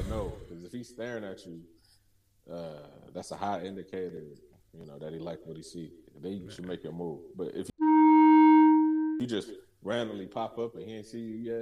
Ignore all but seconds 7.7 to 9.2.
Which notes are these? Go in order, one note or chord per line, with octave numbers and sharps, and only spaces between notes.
D#4